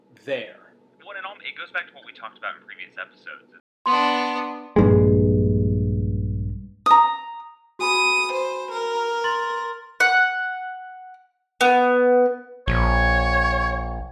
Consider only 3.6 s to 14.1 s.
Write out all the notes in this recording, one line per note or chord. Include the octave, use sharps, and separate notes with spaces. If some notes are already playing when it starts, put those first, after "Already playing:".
B3 D4 C6
A#1 G2 G#3
A#5 D#6
F#4 G#5 B5 D#6
C5
A#4
C6 A6 F#7
F#5
B3
A#1 C#5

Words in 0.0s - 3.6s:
there. Well, all, it goes back to what we talked about in previous episodes.